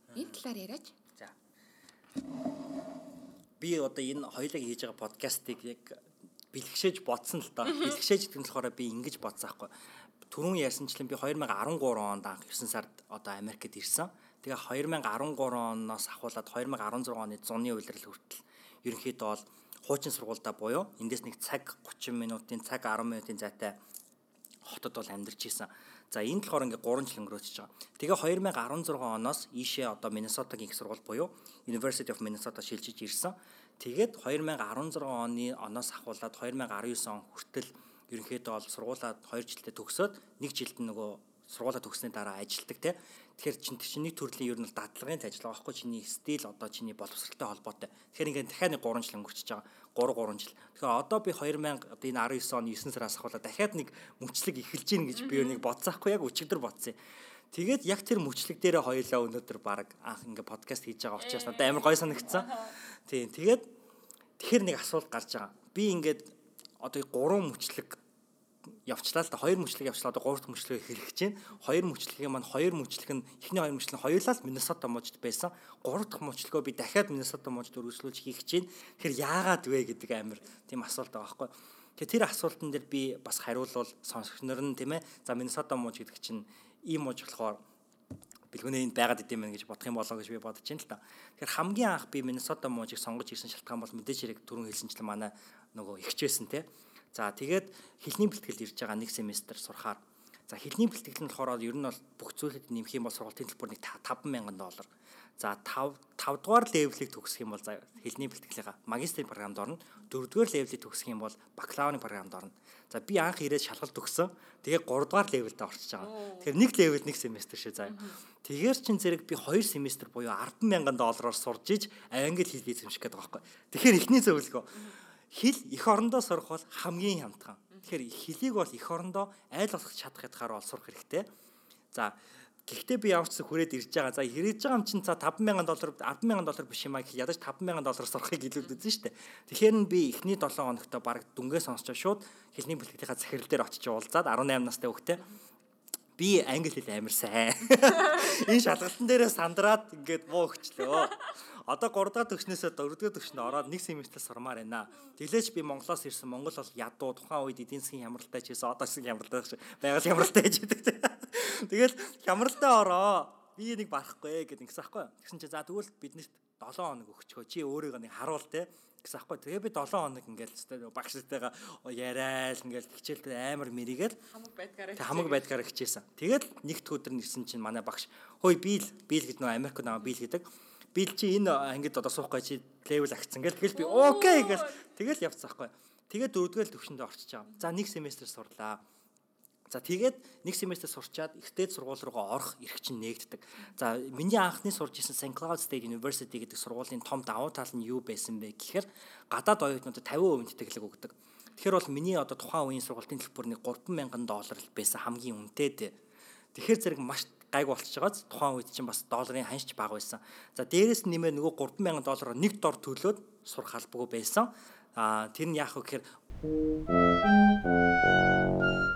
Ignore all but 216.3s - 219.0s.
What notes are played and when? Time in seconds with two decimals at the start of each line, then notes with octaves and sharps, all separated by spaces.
216.43 D#3
216.89 F2 E5
217.24 G#3 G5
217.64 F2 F#5
218.02 F#1
218.62 F6